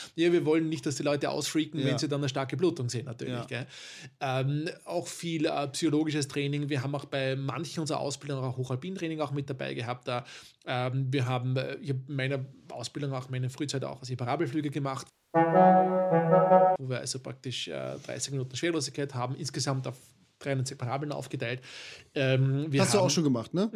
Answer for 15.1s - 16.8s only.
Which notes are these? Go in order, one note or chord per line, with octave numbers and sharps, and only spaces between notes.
E3
F#3
E3
F#3
F#3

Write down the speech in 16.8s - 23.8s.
wo wir also praktisch äh, 30 Minuten Schwerelosigkeit haben, insgesamt auf 300 Parabeln aufgeteilt. Ähm, Hast du auch schon gemacht, ne?